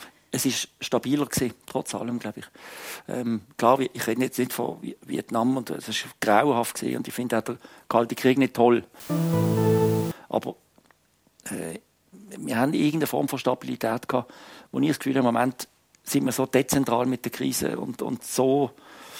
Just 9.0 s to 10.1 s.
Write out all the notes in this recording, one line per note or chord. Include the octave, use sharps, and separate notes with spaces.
E3 D4
A2 B4
E3 A4
A2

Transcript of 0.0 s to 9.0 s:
es ist stabiler gewesen, trotz allem, glaube ich. Ähm, klar, ich rede jetzt nicht von Vietnam und es ist grauenhaft gewesen und ich finde auch der Kalte Krieg nicht toll,